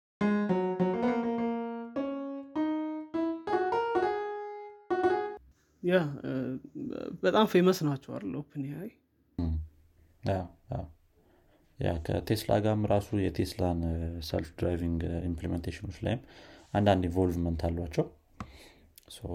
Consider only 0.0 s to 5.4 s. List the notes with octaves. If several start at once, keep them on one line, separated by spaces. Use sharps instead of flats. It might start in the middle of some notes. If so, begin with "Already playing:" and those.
G#3
F#3
F#3
A#3
B3
A#3
A#3
A#3
C#4
D#4
E4
G#4
F#4
A#4
F#4
G#4
F#4
F#4
G#4